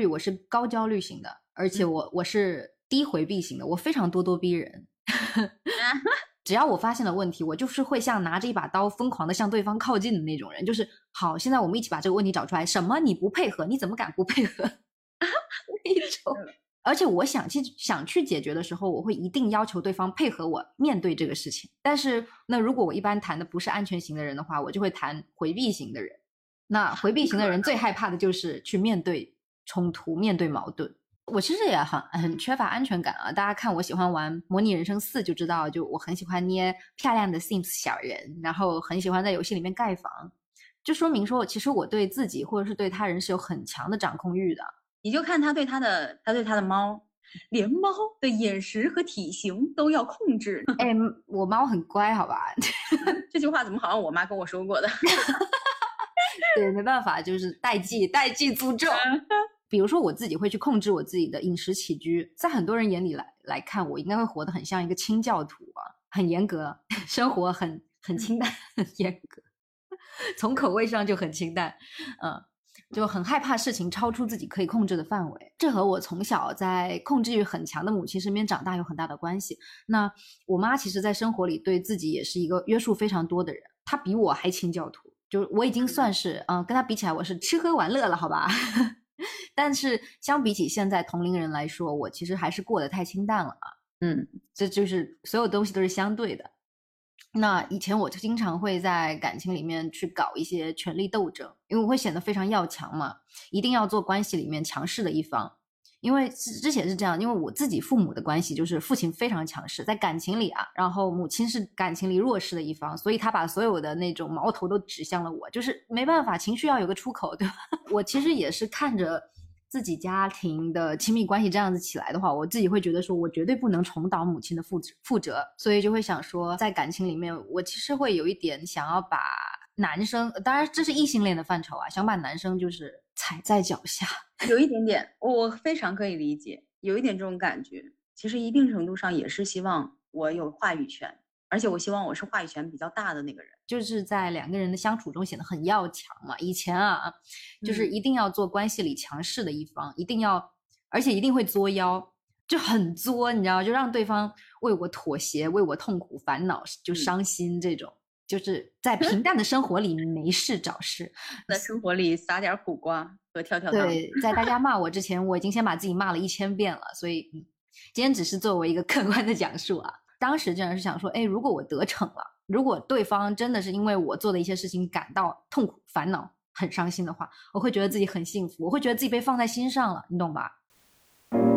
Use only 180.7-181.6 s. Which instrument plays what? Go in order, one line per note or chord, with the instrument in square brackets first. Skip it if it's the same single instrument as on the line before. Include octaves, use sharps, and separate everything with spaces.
[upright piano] A#2 G3 A#3 C#4 F4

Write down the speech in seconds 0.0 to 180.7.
我是高焦虑型的，而且我我是低回避型的，我非常咄咄逼人。只要我发现了问题，我就是会像拿着一把刀疯狂的向对方靠近的那种人。就是好，现在我们一起把这个问题找出来。什么？你不配合？你怎么敢不配合？那种。而且我想去想去解决的时候，我会一定要求对方配合我面对这个事情。但是，那如果我一般谈的不是安全型的人的话，我就会谈回避型的人。那回避型的人最害怕的就是去面对冲突、面对矛盾。我其实也很很缺乏安全感啊！大家看我喜欢玩模拟人生四就知道，就我很喜欢捏漂亮的 Sims 小人，然后很喜欢在游戏里面盖房，就说明说，其实我对自己或者是对他人是有很强的掌控欲的。你就看他对他的，他对他的猫，连猫的饮食和体型都要控制。哎，我猫很乖，好吧？这句话怎么好像我妈跟我说过的？对，没办法，就是代际代际诅咒。比如说，我自己会去控制我自己的饮食起居，在很多人眼里来来看，我应该会活得很像一个清教徒啊，很严格，生活很很清淡，很严格，从口味上就很清淡，嗯，就很害怕事情超出自己可以控制的范围。这和我从小在控制欲很强的母亲身边长大有很大的关系。那我妈其实，在生活里对自己也是一个约束非常多的人，她比我还清教徒，就是我已经算是，嗯，跟她比起来，我是吃喝玩乐了，好吧。但是相比起现在同龄人来说，我其实还是过得太清淡了啊。嗯，这就是所有东西都是相对的。那以前我就经常会在感情里面去搞一些权力斗争，因为我会显得非常要强嘛，一定要做关系里面强势的一方。因为之前是这样，因为我自己父母的关系就是父亲非常强势，在感情里啊，然后母亲是感情里弱势的一方，所以他把所有的那种矛头都指向了我，就是没办法，情绪要有个出口，对吧？我其实也是看着自己家庭的亲密关系这样子起来的话，我自己会觉得说我绝对不能重蹈母亲的覆覆辙，所以就会想说，在感情里面，我其实会有一点想要把男生，当然这是异性恋的范畴啊，想把男生就是踩在脚下。有一点点，我非常可以理解，有一点这种感觉。其实一定程度上也是希望我有话语权，而且我希望我是话语权比较大的那个人。就是在两个人的相处中显得很要强嘛。以前啊，就是一定要做关系里强势的一方，一定要，而且一定会作妖，就很作，你知道，就让对方为我妥协，为我痛苦、烦恼、就伤心这种。就是在平淡的生活里没事找事，在生活里撒点苦瓜和跳跳。对，在大家骂我之前，我已经先把自己骂了一千遍了。所以，今天只是作为一个客观的讲述啊。当时竟然是想说，哎，如果我得逞了，如果对方真的是因为我做的一些事情感到痛苦、烦恼、很伤心的话，我会觉得自己很幸福，我会觉得自己被放在心上了，你懂吧？